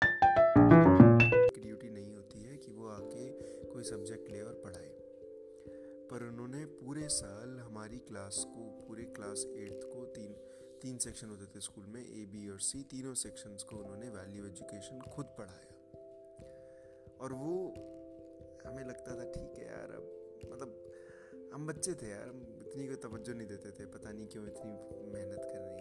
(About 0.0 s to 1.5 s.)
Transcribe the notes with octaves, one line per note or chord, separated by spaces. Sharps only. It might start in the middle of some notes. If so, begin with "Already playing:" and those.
A6
G5
E5
A#1
E3
F#2
A#2
E7
B4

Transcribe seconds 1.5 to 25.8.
की ड्यूटी नहीं होती है कि वो आके कोई सब्जेक्ट ले और पढ़ाए। पर उन्होंने पूरे साल हमारी क्लास को, पूरे क्लास एट्थ को तीन तीन सेक्शन होते थे स्कूल में ए बी और सी तीनों सेक्शंस को उन्होंने वैल्यू एजुकेशन खुद पढ़ाया। और वो हमें लगता था, ठीक है यार, अब मतलब हम बच्चे थे यार इतनी कोई तवज्जो नहीं देते थे, पता नहीं क्यों इतनी मेहनत कर रही